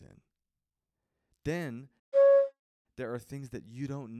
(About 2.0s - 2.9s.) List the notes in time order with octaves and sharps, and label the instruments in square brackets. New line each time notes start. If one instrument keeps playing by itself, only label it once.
[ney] C#5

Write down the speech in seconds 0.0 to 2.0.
in. Then